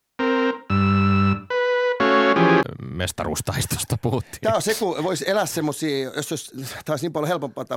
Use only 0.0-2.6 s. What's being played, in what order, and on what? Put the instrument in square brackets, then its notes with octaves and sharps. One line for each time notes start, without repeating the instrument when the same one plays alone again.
[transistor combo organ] C4 A#4
G2 E6
B4
A3 C#4 F#4 C#5 F5
E3 F3 C#4 G4 G#4